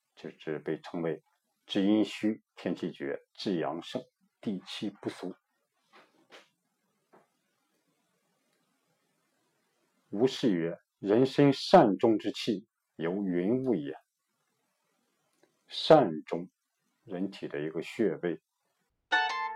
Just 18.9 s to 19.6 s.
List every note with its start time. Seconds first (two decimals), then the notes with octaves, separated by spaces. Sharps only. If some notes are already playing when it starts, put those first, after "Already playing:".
19.11 A#3 F#4 F#5 A5
19.16 A4
19.29 A5 C6